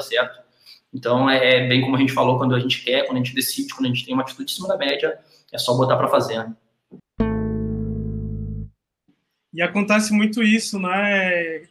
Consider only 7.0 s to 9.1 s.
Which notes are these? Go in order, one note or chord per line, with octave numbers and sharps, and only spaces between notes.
G#1 A3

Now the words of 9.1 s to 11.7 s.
E acontece muito isso, né?